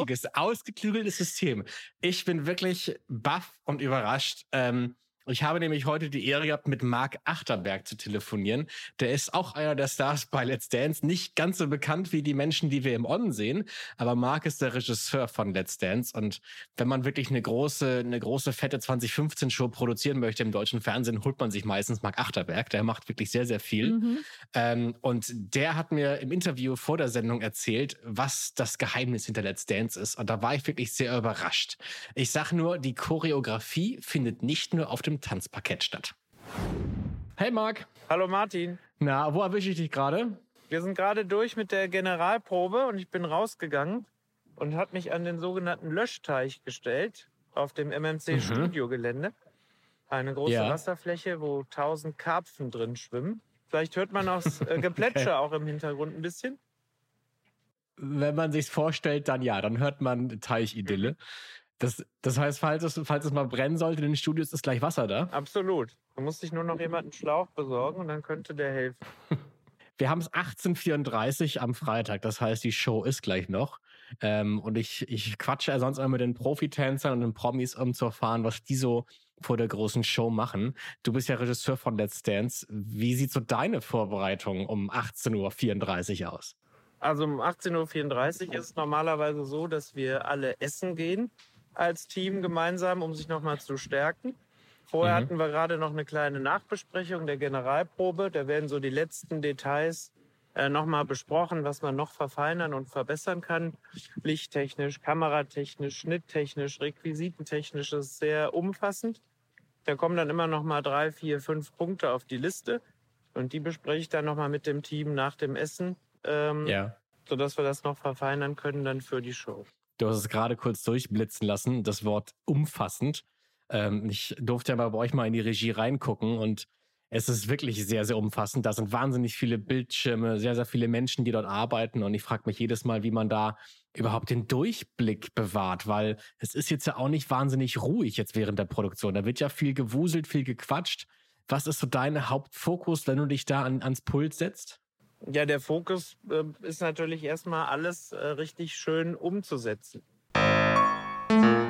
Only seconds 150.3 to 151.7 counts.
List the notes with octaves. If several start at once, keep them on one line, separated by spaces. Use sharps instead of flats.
G#1
C#6
A3
A#2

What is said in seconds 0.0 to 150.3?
Richtiges. Ausgeklügeltes System. Ich bin wirklich baff und überrascht. Ähm, ich habe nämlich heute die Ehre gehabt, mit Marc Achterberg zu telefonieren. Der ist auch einer der Stars bei Let's Dance. Nicht ganz so bekannt wie die Menschen, die wir im On sehen. Aber Marc ist der Regisseur von Let's Dance. Und wenn man wirklich eine große, eine große, fette 2015-Show produzieren möchte im deutschen Fernsehen, holt man sich meistens Marc Achterberg. Der macht wirklich sehr, sehr viel. Mhm. Ähm, und der hat mir im Interview vor der Sendung erzählt, was das Geheimnis hinter Let's Dance ist. Und da war ich wirklich sehr überrascht. Ich sag nur, die Choreografie findet nicht nur auf dem Tanzparkett statt. Hey Marc, Hallo Martin. na, wo erwische ich dich gerade? Wir sind gerade durch mit der Generalprobe und ich bin rausgegangen und habe mich an den sogenannten Löschteich gestellt auf dem MMC Studiogelände. Eine große Ja. Wasserfläche, wo tausend Karpfen drin schwimmen. Vielleicht hört man auch das äh, Geplätscher auch im Hintergrund ein bisschen. Wenn man sich's vorstellt, dann ja, dann hört man Teichidylle. Das, das heißt, falls es, falls es mal brennen sollte in den Studios, ist gleich Wasser da. Absolut. Da muss sich nur noch jemand einen Schlauch besorgen und dann könnte der helfen. Wir haben es 18.34 am Freitag, das heißt, die Show ist gleich noch. Ähm, und ich, ich quatsche ja sonst immer mit den Profitänzern und den Promis, um zu erfahren, was die so vor der großen Show machen. Du bist ja Regisseur von Let's Dance. Wie sieht so deine Vorbereitung um 18.34 Uhr aus? Also um 18.34 Uhr ist es normalerweise so, dass wir alle essen gehen als Team gemeinsam, um sich nochmal zu stärken. Vorher mhm. hatten wir gerade noch eine kleine Nachbesprechung der Generalprobe. Da werden so die letzten Details äh, nochmal besprochen, was man noch verfeinern und verbessern kann. Lichttechnisch, kameratechnisch, schnitttechnisch, requisitentechnisch. Ist sehr umfassend. Da kommen dann immer noch mal drei, vier, fünf Punkte auf die Liste. Und die bespreche ich dann noch mal mit dem Team nach dem Essen. Ähm, ja. Sodass wir das noch verfeinern können dann für die Show. Du hast es gerade kurz durchblitzen lassen, das Wort umfassend. Ähm, ich durfte ja mal bei euch mal in die Regie reingucken und es ist wirklich sehr, sehr umfassend. Da sind wahnsinnig viele Bildschirme, sehr, sehr viele Menschen, die dort arbeiten. Und ich frage mich jedes Mal, wie man da überhaupt den Durchblick bewahrt, weil es ist jetzt ja auch nicht wahnsinnig ruhig jetzt während der Produktion. Da wird ja viel gewuselt, viel gequatscht. Was ist so dein Hauptfokus, wenn du dich da an, ans Pult setzt? Ja, der Fokus äh, ist natürlich erstmal alles äh, richtig schön umzusetzen.